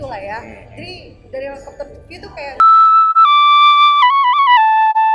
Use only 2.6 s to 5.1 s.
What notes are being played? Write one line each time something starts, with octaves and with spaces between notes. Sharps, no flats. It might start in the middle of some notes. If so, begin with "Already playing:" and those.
Already playing: E6
E6
D6
B5
C#6
B5
D6
C#6
B5
A5
A5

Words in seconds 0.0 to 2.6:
lah ya. Hmm. Jadi dari helikopter view tuh kayak